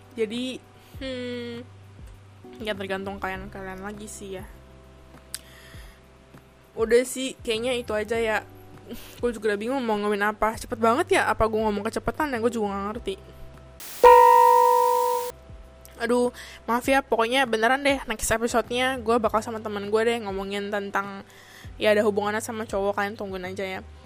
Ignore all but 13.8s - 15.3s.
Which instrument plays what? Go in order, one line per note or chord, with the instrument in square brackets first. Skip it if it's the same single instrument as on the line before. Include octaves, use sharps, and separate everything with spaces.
[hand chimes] B4 A#5 B5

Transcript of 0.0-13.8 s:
Jadi hmm ya tergantung kalian kalian lagi sih ya. Udah sih kayaknya itu aja ya. Gue juga udah bingung mau ngomongin apa. Cepet banget ya apa gue ngomong kecepatan ya? Gue juga gak ngerti